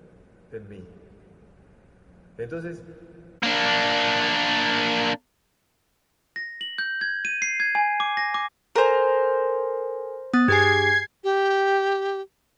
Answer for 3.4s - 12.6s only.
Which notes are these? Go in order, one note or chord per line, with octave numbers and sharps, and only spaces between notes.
A#3 D4
A#6
F#7
G6
G#6
D#7
C7
G#6
G#5
D6
A#6
D6
A4 A#4 C5 G#5
B3 D#6 F#6 A6
G2 G4 G#4 G#5 G#6 C7
G4